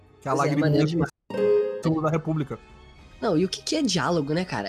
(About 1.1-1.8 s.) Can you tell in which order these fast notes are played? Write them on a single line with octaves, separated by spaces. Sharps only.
A#5 C5 G#4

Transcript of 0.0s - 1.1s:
Que é a Pois é, lagriminha do demais.